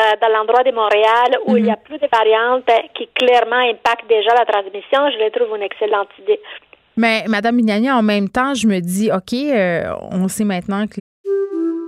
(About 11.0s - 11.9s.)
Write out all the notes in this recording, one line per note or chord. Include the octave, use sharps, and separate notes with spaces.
G4
E4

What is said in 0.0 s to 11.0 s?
dans l'endroit de Montréal où mm -hmm. il y a plus de variantes qui clairement impactent déjà la transmission, je le trouve une excellente idée. Mais Madame Mignani, en même temps, je me dis, OK, euh, on sait maintenant que